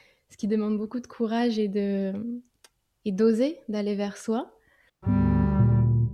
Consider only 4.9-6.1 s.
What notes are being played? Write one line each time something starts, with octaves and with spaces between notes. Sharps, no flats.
D2 G#2 G3 B3
A#2